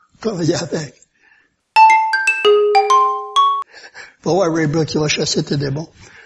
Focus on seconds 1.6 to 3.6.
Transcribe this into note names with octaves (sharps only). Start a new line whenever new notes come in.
A5
C7
G6
E7
G#4
G5
C6
C#6